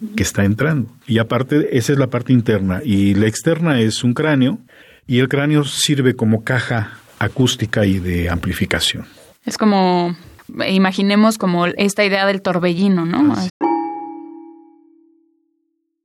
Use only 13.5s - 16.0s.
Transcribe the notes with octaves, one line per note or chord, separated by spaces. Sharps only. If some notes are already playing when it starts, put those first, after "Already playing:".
D4 E4 G#5